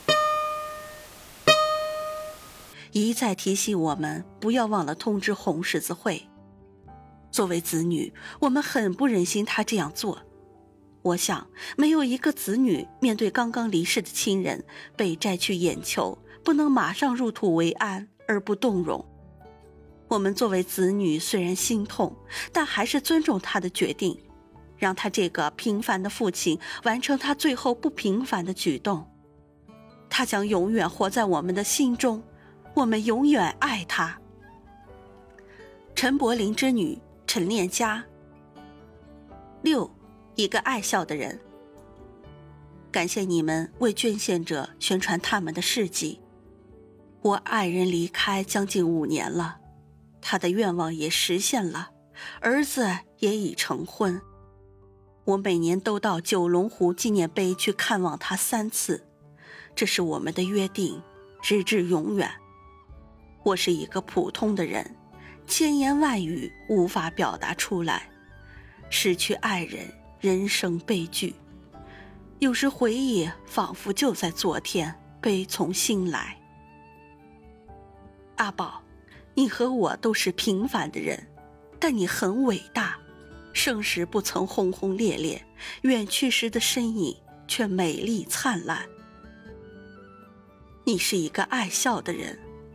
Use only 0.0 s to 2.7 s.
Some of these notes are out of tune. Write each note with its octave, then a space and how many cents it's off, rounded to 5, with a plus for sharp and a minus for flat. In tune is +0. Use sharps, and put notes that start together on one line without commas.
D#5 -35
D#5 -10